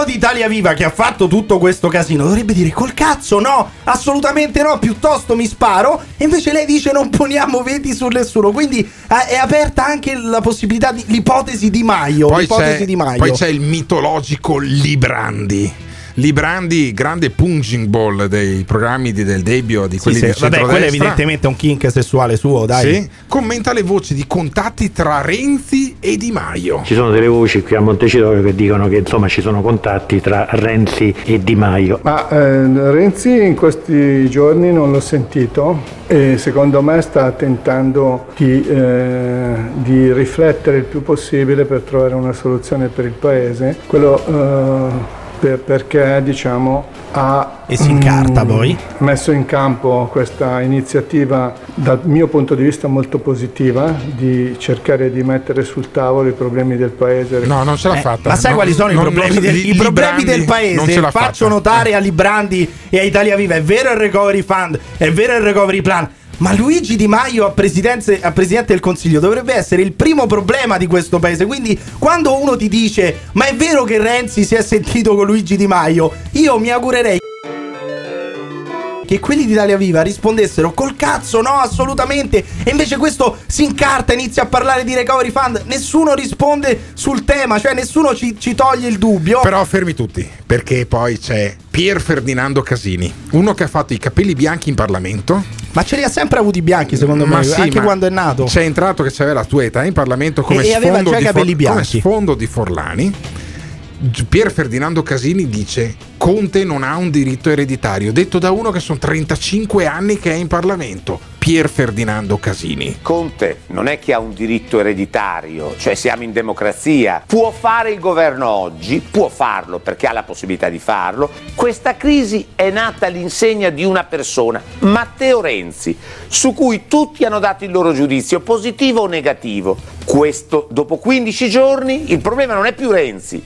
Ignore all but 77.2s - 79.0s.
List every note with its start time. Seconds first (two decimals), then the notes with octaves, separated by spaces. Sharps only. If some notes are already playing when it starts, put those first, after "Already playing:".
Already playing: A4
77.44 F#3 A#3 D4
77.73 D3 C5
77.89 D5
77.97 B4
78.04 F#3 A#3 D4 C5
78.20 B4
78.34 D3 G4
78.51 F4
78.65 F#3 B3 E4 F4
78.80 F#4